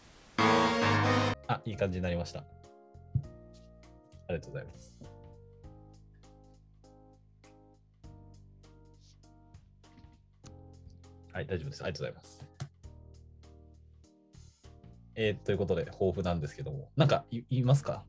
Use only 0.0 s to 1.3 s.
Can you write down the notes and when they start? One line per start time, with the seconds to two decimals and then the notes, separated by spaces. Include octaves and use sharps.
0.38 E2 A2 A#3 A#4 C#5
0.82 G#1 G#2
1.03 B3 C4 D#5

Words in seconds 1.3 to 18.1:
あ、いい感じになりました。ありがとうございます。はい、大丈夫です。ありがとうございます。えーということで、抱負なんですけども、なんか言いますか？